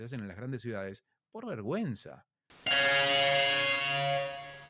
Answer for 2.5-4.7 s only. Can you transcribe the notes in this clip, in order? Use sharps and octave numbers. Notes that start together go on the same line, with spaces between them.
C#5 F5